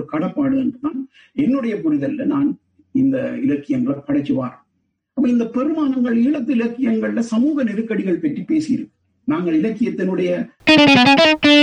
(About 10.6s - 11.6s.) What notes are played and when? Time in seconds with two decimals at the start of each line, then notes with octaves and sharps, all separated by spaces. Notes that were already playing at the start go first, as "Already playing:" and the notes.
10.69 D#4
10.78 D4
10.88 C#4
10.97 B3
11.07 C#4
11.19 E4
11.25 D#4
11.44 D4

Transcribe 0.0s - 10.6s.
ஒரு கடப்பாடு என்றுதான் என்னுடைய புரிதல்ல நான் இந்த இலக்கியங்களை படைச்சு வாரேன். அப்ப இந்த பெருமானங்கள் ஈழத்து இலக்கியங்கள்ல சமூக நெருக்கடிகள் பற்றி பேசியிருக்கு. நாங்கள் இலக்கியத்தினுடைய